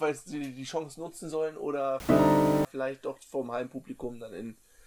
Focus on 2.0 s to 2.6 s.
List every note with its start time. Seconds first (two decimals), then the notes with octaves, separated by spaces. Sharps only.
2.09 D3 G3 C4 D#4 E5
2.19 A#5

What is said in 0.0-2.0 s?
wir jetzt die, die Chance nutzen sollen oder